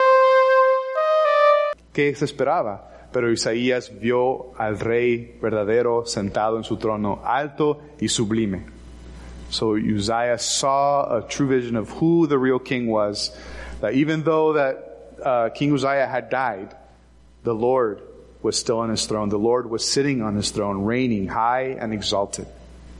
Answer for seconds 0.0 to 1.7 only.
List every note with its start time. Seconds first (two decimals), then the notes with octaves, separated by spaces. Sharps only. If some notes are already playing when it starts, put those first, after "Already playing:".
Already playing: C5
0.96 D#5
1.25 D5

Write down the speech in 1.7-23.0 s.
¿Qué se esperaba? Pero Isaías vio al rey verdadero sentado en su trono, alto y sublime. So Uzziah saw a true vision of who the real king was. That even though that uh, King Uzziah had died, the Lord was still on his throne. The Lord was sitting on his throne, reigning high and exalted.